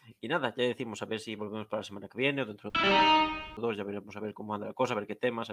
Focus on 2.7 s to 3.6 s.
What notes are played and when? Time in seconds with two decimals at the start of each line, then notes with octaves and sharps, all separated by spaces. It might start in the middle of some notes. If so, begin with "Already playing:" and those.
2.76 E4
2.84 G3
2.91 D#4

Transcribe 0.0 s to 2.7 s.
Y nada, ya decimos a ver si volvemos para la semana que viene o dentro